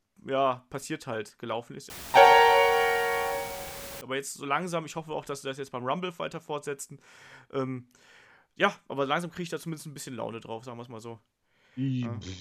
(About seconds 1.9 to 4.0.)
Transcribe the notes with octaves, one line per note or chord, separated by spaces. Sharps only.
A#4 C#5 F#5 G5 A5 A#5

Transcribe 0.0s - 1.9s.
ja, passiert halt gelaufen ist.